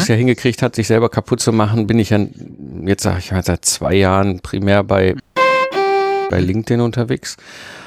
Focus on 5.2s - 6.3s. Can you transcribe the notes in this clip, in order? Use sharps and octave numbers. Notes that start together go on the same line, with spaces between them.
C5
G4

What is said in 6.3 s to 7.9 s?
bei LinkedIn unterwegs.